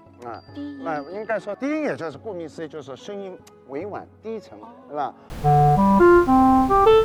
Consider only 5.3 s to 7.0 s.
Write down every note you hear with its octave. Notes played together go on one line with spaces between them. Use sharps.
D3
G3
F4
C4
G4
A4